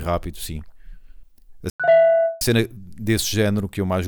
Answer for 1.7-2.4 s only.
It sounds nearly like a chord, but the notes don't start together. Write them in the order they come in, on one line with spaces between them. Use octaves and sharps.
F#6 F5 E5